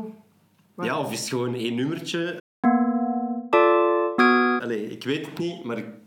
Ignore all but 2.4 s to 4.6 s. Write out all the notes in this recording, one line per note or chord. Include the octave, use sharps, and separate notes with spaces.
A#3 B3
F4 A4 D5 A5 D6
B3 F#4 D#6 F6 G#6 D7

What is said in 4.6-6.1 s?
Allee, ik weet het niet, maar ik,